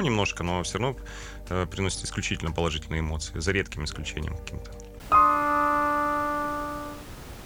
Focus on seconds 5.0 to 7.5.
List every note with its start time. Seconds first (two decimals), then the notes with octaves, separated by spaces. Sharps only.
5.12 D4 C6 D#6